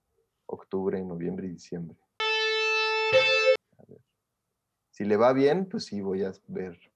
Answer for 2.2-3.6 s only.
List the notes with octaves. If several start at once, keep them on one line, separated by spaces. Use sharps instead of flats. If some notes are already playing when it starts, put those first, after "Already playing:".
Already playing: A4
A4 C5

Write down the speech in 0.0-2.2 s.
octubre, noviembre y diciembre.